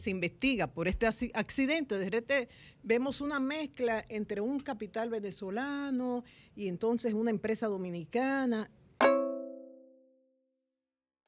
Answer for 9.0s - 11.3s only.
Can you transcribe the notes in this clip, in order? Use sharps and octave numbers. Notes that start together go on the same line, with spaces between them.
C4 E4 C#5